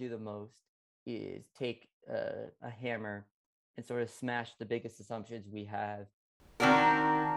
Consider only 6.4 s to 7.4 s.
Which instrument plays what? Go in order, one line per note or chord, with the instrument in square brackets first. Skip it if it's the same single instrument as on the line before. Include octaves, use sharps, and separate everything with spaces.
[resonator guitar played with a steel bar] D#3 C4 D4 F#4 A#4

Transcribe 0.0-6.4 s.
do the most is take a, a hammer and sort of smash the biggest assumptions we have